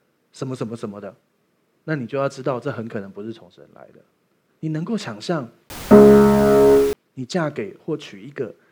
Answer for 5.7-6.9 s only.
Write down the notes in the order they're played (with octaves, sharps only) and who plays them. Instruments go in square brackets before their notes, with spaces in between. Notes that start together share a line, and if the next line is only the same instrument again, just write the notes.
[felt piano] C#2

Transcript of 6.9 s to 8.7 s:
你嫁给或娶一个